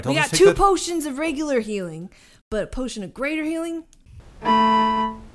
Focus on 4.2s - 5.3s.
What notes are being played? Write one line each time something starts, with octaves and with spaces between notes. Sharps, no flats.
A3 B5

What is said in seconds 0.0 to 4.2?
I'll we got two that- potions of regular healing, but a potion of greater healing,